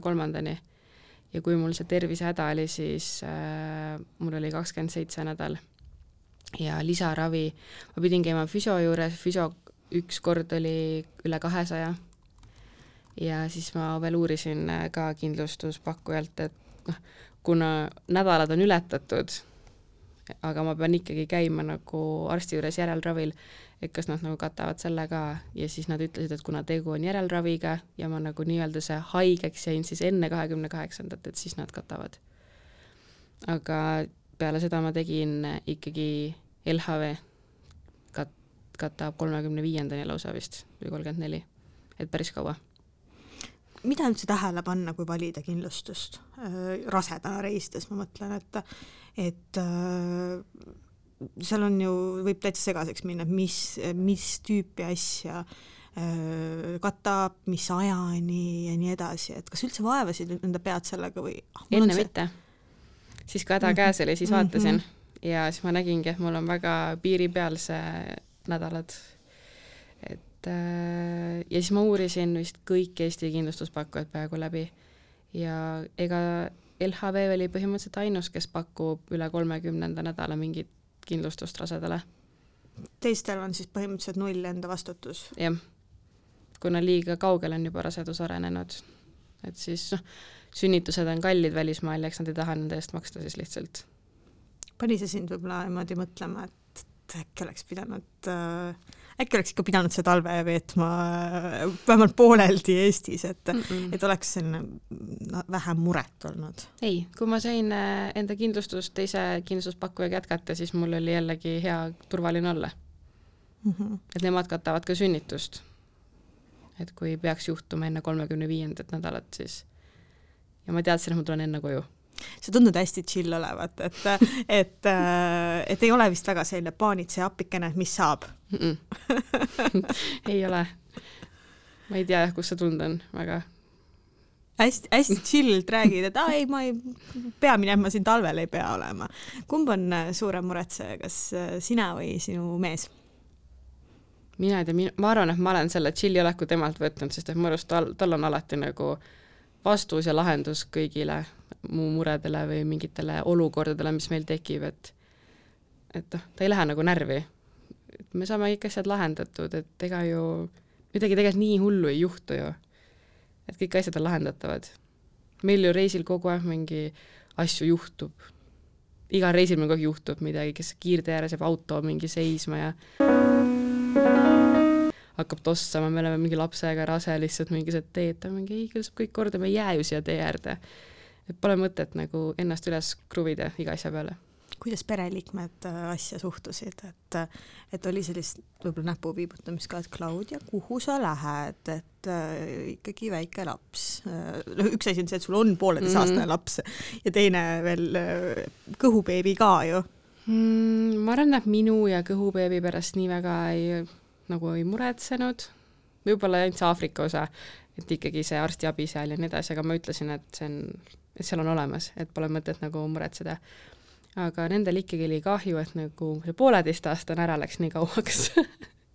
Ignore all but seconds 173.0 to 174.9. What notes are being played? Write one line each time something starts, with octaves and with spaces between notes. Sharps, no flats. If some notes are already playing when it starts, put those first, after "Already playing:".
Already playing: C#4 D#4
B3
C#4
B3
C#4
D#4
D#4